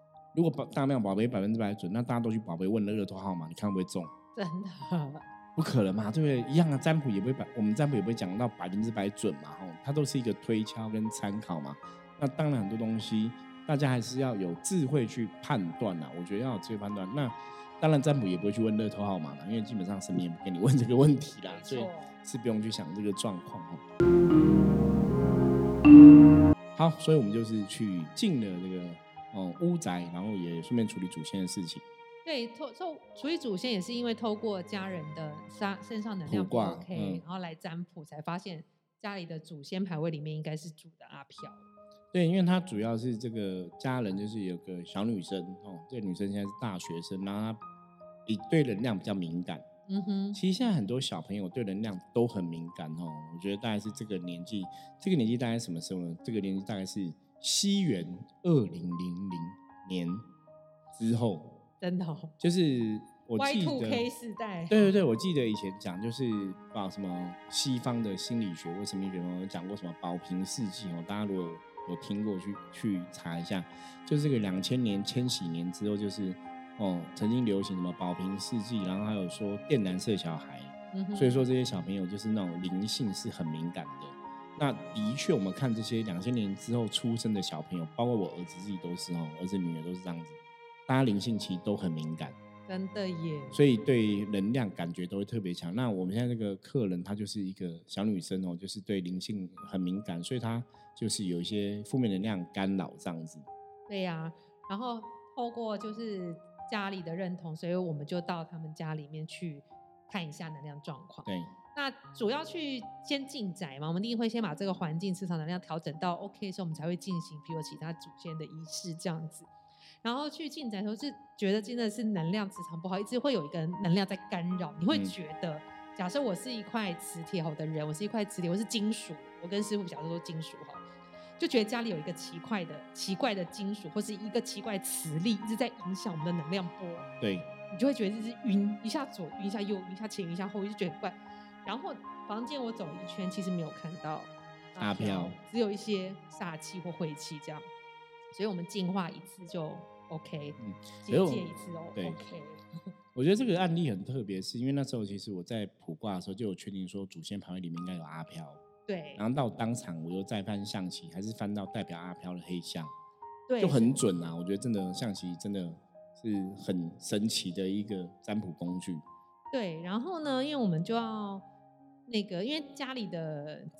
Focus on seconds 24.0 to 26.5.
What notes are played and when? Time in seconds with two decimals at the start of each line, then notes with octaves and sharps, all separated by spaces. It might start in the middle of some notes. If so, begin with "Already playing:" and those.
Already playing: D2 C3 F3 F4
24.30 D2 C3 D#3 G3 A#3 D#4
25.08 C2 C3 F3 G#3
25.85 F2 D#3 A#3 D4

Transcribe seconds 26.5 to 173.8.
好，所以我们就是去进了这个哦屋宅，然后也顺便处理祖先的事情。对，透透处理祖先也是因为透过家人的身身上能量不 OK，然后来占卜，才发现 家里的祖先牌位里面应该是住的阿飘。对，因为他主要是这个家人就是有个小女生哦，这个女生现在是大学生，然后她比对能量比较敏感。嗯哼，其实现在很多小朋友对能量都很敏感哦。我觉得大概是这个年纪，这个年纪大概什么时候呢？这个年纪大概是西元二零零零年之后。真的，就是我记得 K 世代，对对对，我记得以前讲就是 把什么西方的心理学或什么学有讲过什么宝瓶世纪哦，大家如果有听过去去查一下，就是这个两千年千禧年之后，就是哦曾经流行什么宝瓶世纪，然后还有说电蓝色小孩，所以说这些小朋友就是那种灵性是很敏感的。那的确，我们看这些两千年之后出生的小朋友，包括我儿子自己都是哦，儿子女儿都是这样子。大家灵性其实都很敏感，真的耶，所以对能量感觉都会特别强。那我们现在这个客人，她就是一个小女生哦，就是对灵性很敏感，所以她就是有一些负面能量干扰这样子。对呀，然后透过就是家里的认同，所以我们就到他们家里面去看一下能量状况。对，那主要去先进宅嘛，我们一定会先把这个环境磁场能量调整到 OK 的时候，我们才会进行，比如其他祖先的仪式这样子。然后去进宅的时候，是觉得真的是能量磁场不好，一直会有一个能量在干扰。你会觉得，假设我是一块磁铁好的人，我是一块磁铁，我是金属，我跟师傅假设说金属好，就觉得家里有一个奇怪的、奇怪的金属，或是一个奇怪磁力一直在影响我们的能量波。对，你就会觉得就是晕，一下左晕一下右晕一下前晕一下后，就觉得很怪。然后房间我走一圈，其实没有看到阿飘，只有一些煞气或晦气这样。所以我们净化一次就 OK，嗯，结界一次哦，OK。我觉得这个案例很特别，是因为那时候其实我在卜卦的时候就有确定说祖先牌位里面应该有阿飘，对。然后到当场我又再翻象棋，还是翻到代表阿飘的黑象，对，就很准啊。我觉得真的象棋真的是很神奇的一个占卜工具。对，然后呢，因为我们就要。那个，因为家里的